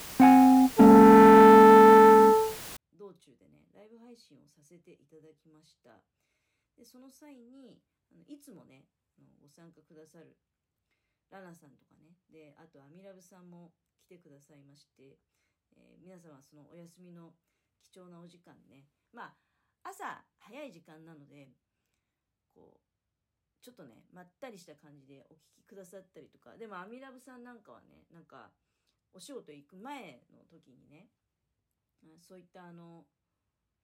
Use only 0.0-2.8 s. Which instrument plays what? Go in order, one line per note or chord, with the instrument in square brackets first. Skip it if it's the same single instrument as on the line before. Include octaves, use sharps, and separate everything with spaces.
[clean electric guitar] C4 F#5 G#5
[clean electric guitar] G#3 A#3 C#4 [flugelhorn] A4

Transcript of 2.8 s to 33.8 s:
道中でねライブ配信をさせていただきました。でその際にあのいつもねあのご参加くださるラナさんとかねであとアミラブさんも来てくださいまして、えー、皆様そのお休みの貴重なお時間ねまあ朝早い時間なのでこうちょっとねまったりした感じでお聴きくださったりとかでもアミラブさんなんかはねなんかお仕事行く前の時にねそういったあの